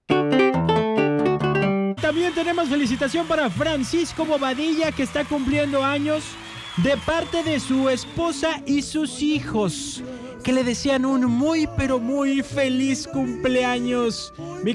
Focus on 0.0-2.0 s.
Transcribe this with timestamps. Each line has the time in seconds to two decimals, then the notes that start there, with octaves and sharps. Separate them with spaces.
0.10 D3 F#4
0.32 C4
0.39 G4
0.54 E2
0.69 A4
0.76 A3
0.98 D3 G4
1.19 D2
1.26 F#4
1.40 D2 F#4
1.55 G4
1.62 G3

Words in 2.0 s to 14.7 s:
también tenemos felicitación para Francisco Bobadilla que está cumpliendo años de parte de su esposa y sus hijos que le desean un muy pero muy feliz cumpleaños. Mi